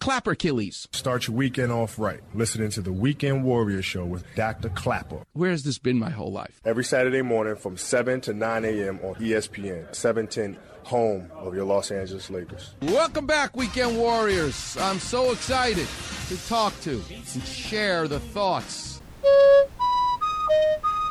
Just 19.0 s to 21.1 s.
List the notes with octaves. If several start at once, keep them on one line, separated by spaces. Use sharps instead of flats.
C#5
B5
D#6
D#5
D#6